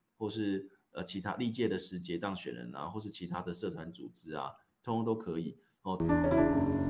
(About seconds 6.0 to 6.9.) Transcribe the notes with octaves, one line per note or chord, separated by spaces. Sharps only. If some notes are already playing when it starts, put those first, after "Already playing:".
Already playing: E2
D4
C#3 C#4
E4
D4
F#1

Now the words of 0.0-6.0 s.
或是呃其他历届的时节当选人啊，或是其他的社团组织啊，通通都可以哦。